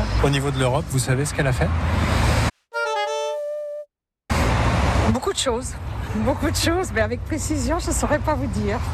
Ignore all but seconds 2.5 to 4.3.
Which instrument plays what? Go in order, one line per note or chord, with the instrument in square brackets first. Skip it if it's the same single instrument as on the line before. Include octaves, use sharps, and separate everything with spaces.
[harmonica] A#4 [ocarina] D5
[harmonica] A4
G#4
A4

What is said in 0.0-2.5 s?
Au niveau de l'Europe, vous savez ce qu'elle a fait?